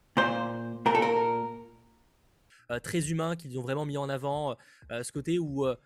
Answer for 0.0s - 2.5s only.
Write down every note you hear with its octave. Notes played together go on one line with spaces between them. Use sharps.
A#2 C5
A#2 A#4
A4
A#4